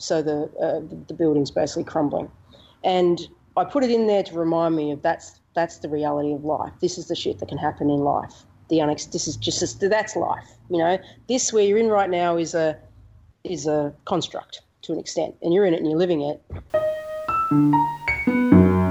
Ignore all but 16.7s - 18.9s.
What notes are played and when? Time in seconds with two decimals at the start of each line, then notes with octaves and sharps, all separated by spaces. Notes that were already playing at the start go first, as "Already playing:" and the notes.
16.74 D#5
17.28 E6
17.51 D3
17.73 A#5
18.08 C#7
18.27 B3
18.52 F#2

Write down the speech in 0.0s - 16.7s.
So the, uh, the building's basically crumbling, and I put it in there to remind me of that's that's the reality of life. This is the shit that can happen in life. The unex- This is just that's life. You know, this where you're in right now is a is a construct to an extent, and you're in it and you're living it.